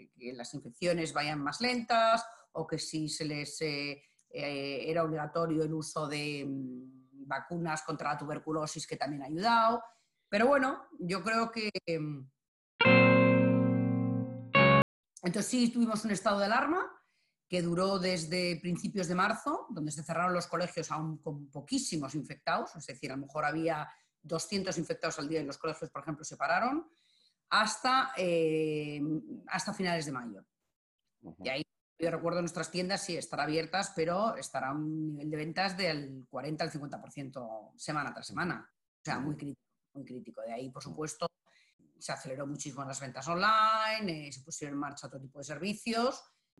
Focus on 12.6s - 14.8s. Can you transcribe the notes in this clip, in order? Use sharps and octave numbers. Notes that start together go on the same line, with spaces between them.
A#4
A#2 F#3 C4 C5
C#2 C#3 F#3 C#5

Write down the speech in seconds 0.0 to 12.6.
las infecciones vayan más lentas o que si se les eh, eh, era obligatorio el uso de mm, vacunas contra la tuberculosis que también ha ayudado. Pero bueno, yo creo que mm,